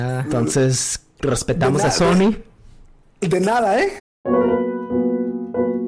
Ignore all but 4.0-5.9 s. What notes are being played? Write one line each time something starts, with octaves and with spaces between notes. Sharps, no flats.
A#2 F#3 B3 C#5
B4
A#4
B4
A#2 F#3 B3
A#2 F#3 B3 B4